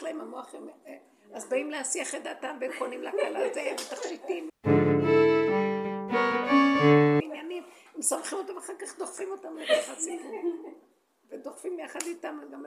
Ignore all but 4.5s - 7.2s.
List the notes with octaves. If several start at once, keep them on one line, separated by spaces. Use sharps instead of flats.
G#2 D3 F3
E4 A4
G3
B3 A#4 C#5
C#4 C#5 D5
D3